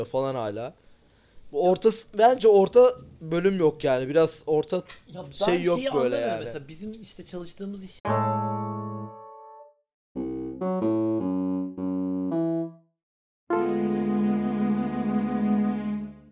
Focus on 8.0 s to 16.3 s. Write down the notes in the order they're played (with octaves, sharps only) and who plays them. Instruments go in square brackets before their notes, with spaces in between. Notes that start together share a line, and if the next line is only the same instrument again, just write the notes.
[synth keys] A2 G#3 [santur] A4 C#5 D5
[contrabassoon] C2
F#3
A2
F#2
F#2
E3
[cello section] D2 [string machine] G#3 [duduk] B3 [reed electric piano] F4 A4